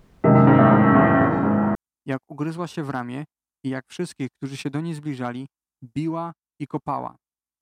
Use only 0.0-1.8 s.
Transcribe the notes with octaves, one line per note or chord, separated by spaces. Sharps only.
F#2 C3 D#3 G#3 D#4
F#2
G#2
A2
G#2
F#2
E2
F#2
E2
F#2
G#2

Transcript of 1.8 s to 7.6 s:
Jak ugryzła się w ramię i jak wszystkich, którzy się do niej zbliżali, biła i kopała.